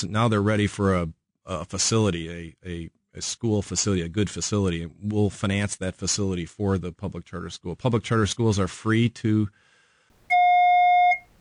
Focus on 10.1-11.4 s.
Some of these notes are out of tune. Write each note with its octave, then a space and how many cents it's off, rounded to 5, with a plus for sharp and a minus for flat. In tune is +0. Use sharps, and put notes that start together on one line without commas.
F5 +40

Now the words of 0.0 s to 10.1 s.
Now they're ready for a, a facility, a, a a school facility, a good facility, and we'll finance that facility for the public charter school. Public charter schools are free to